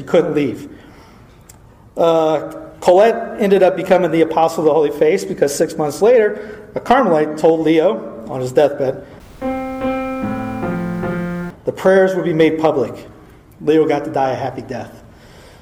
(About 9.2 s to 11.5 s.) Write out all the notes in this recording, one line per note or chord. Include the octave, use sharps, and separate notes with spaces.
C4
C4
A2
F3
F3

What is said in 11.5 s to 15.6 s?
the prayers would be made public. Leo got to die a happy death.